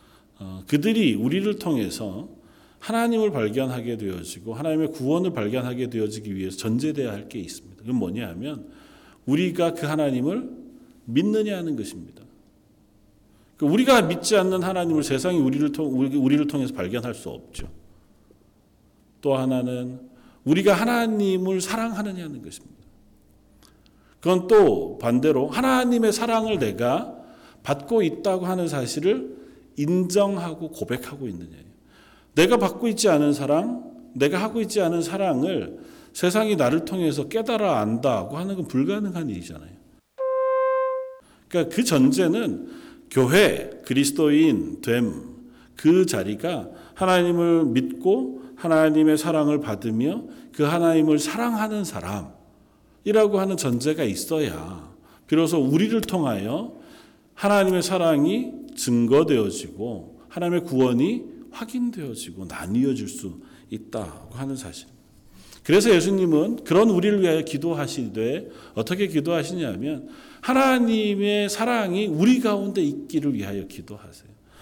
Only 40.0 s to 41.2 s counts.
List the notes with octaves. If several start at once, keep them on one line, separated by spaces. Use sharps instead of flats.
C5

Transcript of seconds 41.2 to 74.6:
그러니까 그 전제는 교회, 그리스도인 됨, 그 자리가 하나님을 믿고 하나님의 사랑을 받으며 그 하나님을 사랑하는 사람이라고 하는 전제가 있어야 비로소 우리를 통하여 하나님의 사랑이 증거되어지고 하나님의 구원이 확인되어지고 나뉘어질 수 있다고 하는 사실. 그래서 예수님은 그런 우리를 위하여 기도하시되 어떻게 기도하시냐면 하나님의 사랑이 우리 가운데 있기를 위하여 기도하세요.